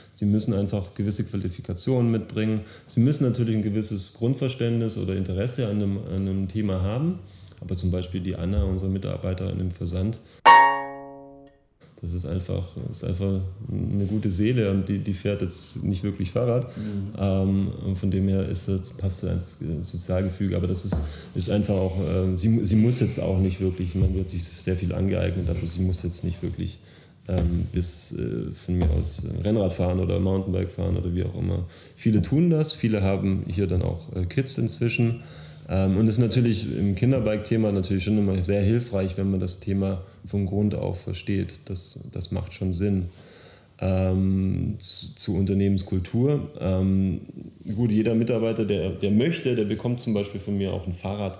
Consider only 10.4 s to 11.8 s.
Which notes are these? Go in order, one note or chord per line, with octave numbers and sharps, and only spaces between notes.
C#3 A#5 C#6